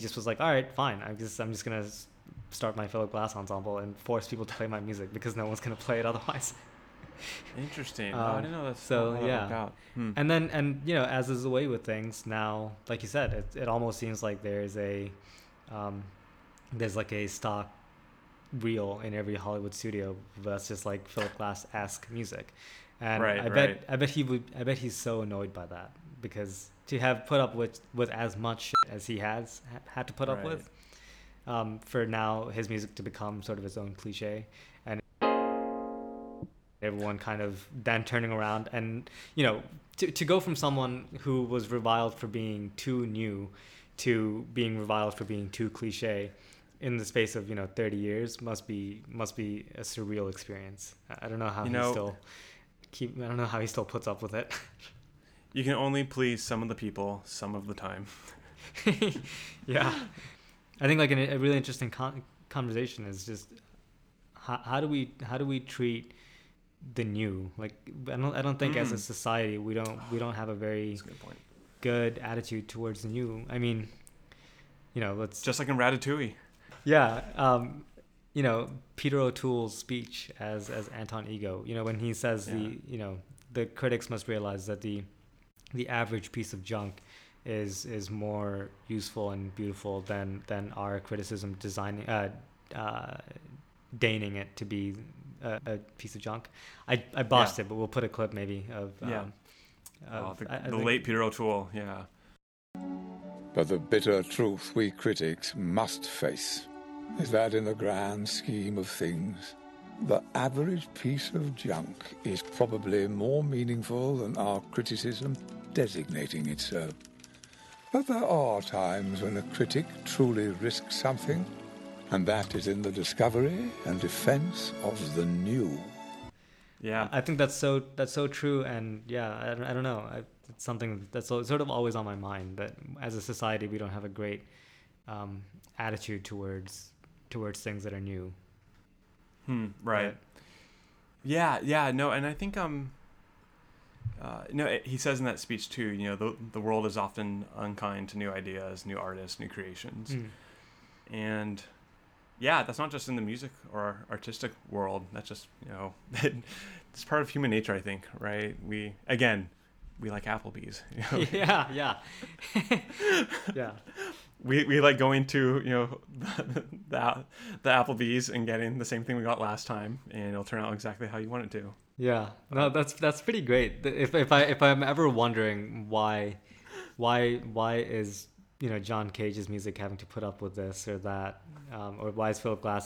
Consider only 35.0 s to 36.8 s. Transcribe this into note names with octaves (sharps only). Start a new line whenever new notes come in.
A#3 C#4 F4 G#4 C5 D#5